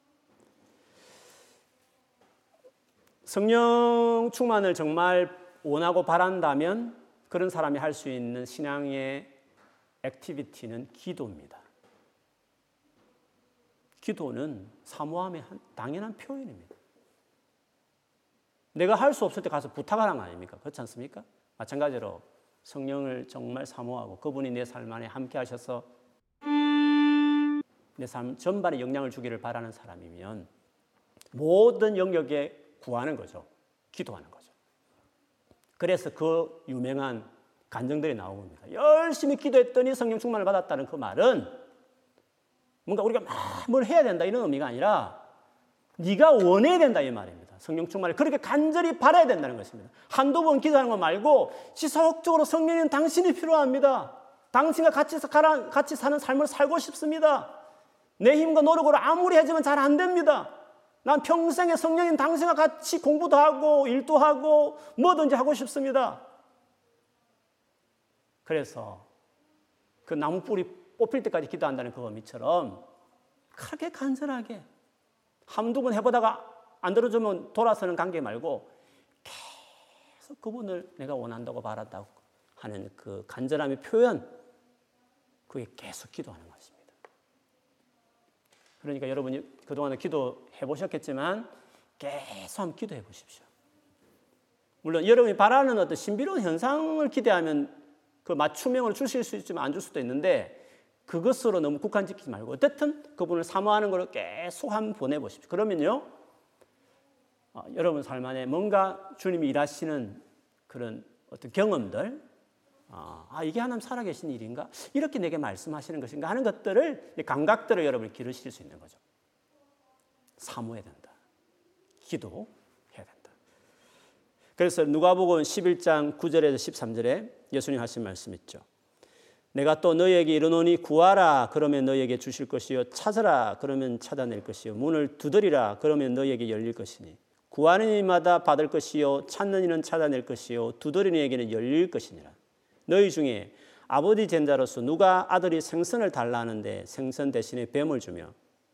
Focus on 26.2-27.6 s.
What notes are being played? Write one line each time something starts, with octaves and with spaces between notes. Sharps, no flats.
D4